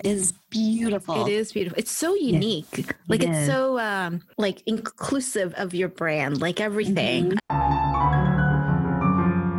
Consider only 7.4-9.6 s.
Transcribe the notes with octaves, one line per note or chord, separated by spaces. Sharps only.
C#2 A5
G#5
C#2 A5
C#2
C#6
D2 B5
G#6
F#3
G#6
D2 F#6
C#3
F2
C#3
F#2 D6
F3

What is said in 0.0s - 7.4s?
It is beautiful. Mm-hmm. It is beautiful. It's so unique. Like it's so um like inclusive of your brand, like everything Mhm.